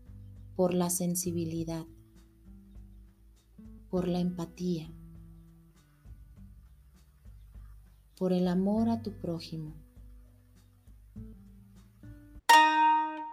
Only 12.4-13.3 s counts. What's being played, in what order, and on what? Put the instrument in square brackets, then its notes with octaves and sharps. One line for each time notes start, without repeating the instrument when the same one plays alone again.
[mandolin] D#4 A#5